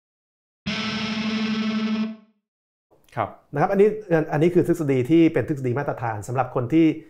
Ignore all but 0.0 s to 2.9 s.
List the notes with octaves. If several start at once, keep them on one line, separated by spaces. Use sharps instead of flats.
G#3 A3